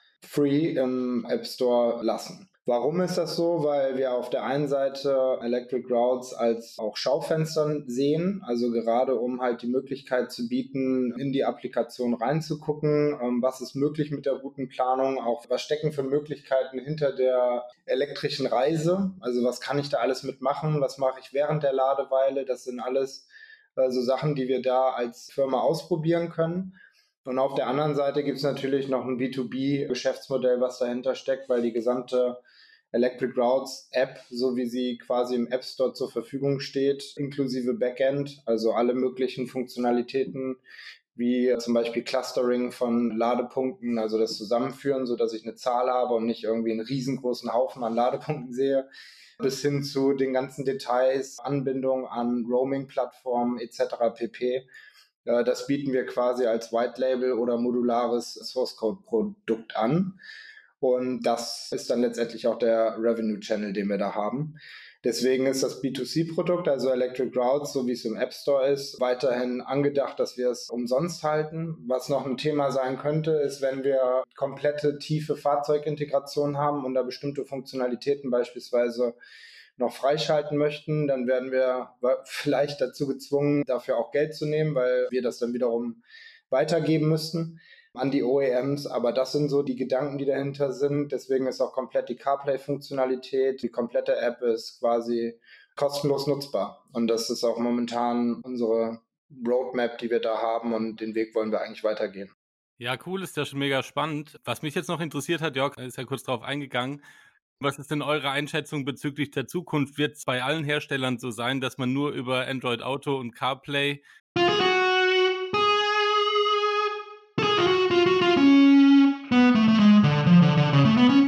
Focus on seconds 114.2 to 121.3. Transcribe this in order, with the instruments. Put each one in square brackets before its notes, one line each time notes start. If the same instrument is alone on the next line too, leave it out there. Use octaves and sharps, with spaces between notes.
[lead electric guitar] F4
G#4
F#4
G#4
A4
G#4
F4
F#4
F4
F#4
F4
C#4
B3
A3
A3
G#3
D3
F3
D3
D3
C#3
A3
B3
C#4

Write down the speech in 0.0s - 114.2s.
free im App Store lassen. Warum ist das so? Weil wir auf der einen Seite Electric Routes als auch Schaufenstern sehen, also gerade um halt die Möglichkeit zu bieten, in die Applikation reinzugucken, ähm, was ist möglich mit der Routenplanung, auch was stecken für Möglichkeiten hinter der elektrischen Reise, also was kann ich da alles mitmachen, was mache ich während der Ladeweile, das sind alles also Sachen, die wir da als Firma ausprobieren können. Und auf der anderen Seite gibt es natürlich noch ein B2B-Geschäftsmodell, was dahinter steckt, weil die gesamte Electric Routes App, so wie sie quasi im App Store zur Verfügung steht, inklusive Backend, also alle möglichen Funktionalitäten, wie zum Beispiel Clustering von Ladepunkten, also das Zusammenführen, so dass ich eine Zahl habe und nicht irgendwie einen riesengroßen Haufen an Ladepunkten sehe, bis hin zu den ganzen Details, Anbindung an Roaming-Plattformen etc. pp. Das bieten wir quasi als White Label oder modulares Source Code Produkt an. Und das ist dann letztendlich auch der Revenue Channel, den wir da haben. Deswegen ist das B2C-Produkt, also Electric Routes, so wie es im App Store ist, weiterhin angedacht, dass wir es umsonst halten. Was noch ein Thema sein könnte, ist, wenn wir komplette tiefe Fahrzeugintegration haben und da bestimmte Funktionalitäten beispielsweise noch freischalten möchten, dann werden wir vielleicht dazu gezwungen, dafür auch Geld zu nehmen, weil wir das dann wiederum weitergeben müssten an die OEMs, aber das sind so die Gedanken, die dahinter sind. Deswegen ist auch komplett die CarPlay-Funktionalität, die komplette App ist quasi kostenlos nutzbar. Und das ist auch momentan unsere Roadmap, die wir da haben und den Weg wollen wir eigentlich weitergehen. Ja, cool, ist ja schon mega spannend. Was mich jetzt noch interessiert hat, Jörg ist ja kurz darauf eingegangen, Was ist denn eure Einschätzung bezüglich der Zukunft? Wird es bei allen Herstellern so sein, dass man nur über Android Auto und CarPlay